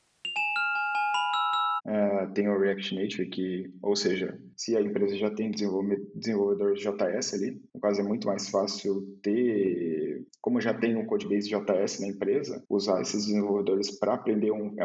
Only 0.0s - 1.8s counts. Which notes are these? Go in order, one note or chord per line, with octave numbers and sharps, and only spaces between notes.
F7
G#5 E7
F6
G#5
G#5
B5 F7
E6
E6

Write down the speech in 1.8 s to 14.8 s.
Uh, tem o React Native, que, ou seja, se a empresa já tem desenvolvedor JS ali, no caso é muito mais fácil ter, como já tem um codebase JS na empresa, usar esses desenvolvedores para aprender um é,